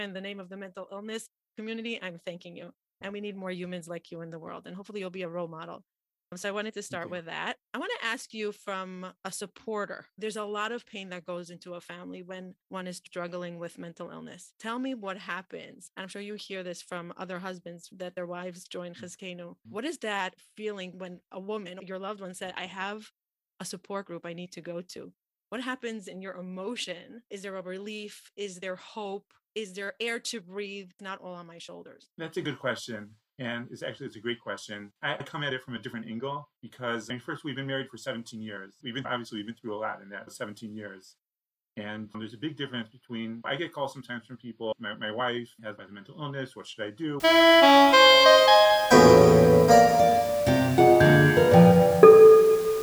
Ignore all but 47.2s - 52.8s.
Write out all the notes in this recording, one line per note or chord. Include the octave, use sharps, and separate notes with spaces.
E4
C#4
C5
D#5
G#5
A#1 E2 A2 F#3 B3 G5
A#3 D5 A#5
D5
C3 G4
F4 G#4 D#5 F#5
D3 A#3 G6 G#6
A#4 B4
A#2 F3 D5 G5 G#5
A4